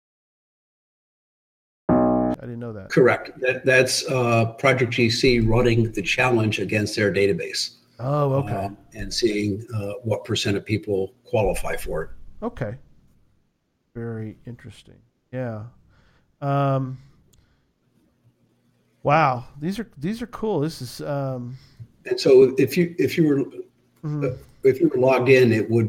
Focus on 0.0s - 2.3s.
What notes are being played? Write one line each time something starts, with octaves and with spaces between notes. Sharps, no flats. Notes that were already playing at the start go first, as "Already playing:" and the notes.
B1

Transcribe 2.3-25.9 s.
I didn't know that. Correct. That, that's uh, Project GC running the challenge against their database Oh, okay, um, and seeing uh, what percent of people qualify for it. okay. Very interesting. Yeah. Um, wow, these are these are cool. This is um, And so if you if you were mhm. if you were logged in, it would